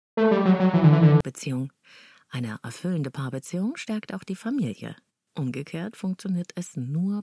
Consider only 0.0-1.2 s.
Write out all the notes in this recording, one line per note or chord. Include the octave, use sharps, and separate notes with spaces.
A3
G3
F#3
F#3
E3
D3
E3
D3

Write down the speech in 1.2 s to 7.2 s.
Beziehung. Eine erfüllende Paarbeziehung stärkt auch die Familie. Umgekehrt funktioniert es nur